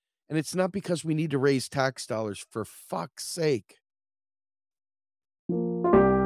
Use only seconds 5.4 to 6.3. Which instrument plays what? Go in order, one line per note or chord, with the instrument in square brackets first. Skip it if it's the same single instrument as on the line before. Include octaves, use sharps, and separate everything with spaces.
[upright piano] F3 A#3
F4
C2 G4